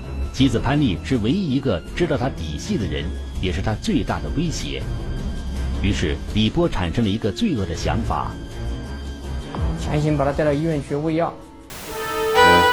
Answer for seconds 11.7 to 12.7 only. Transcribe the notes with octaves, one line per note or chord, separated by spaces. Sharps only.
D#4 A4
F2 B4 G5